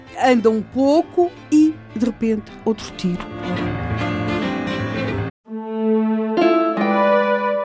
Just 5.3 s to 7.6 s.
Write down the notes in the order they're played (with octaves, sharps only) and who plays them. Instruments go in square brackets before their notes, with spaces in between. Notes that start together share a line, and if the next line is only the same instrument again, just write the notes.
[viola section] A3
[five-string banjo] E4 F4
[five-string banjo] G#3 G5 [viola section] B4 D5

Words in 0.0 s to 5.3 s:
anda um pouco e, de repente, outro tiro.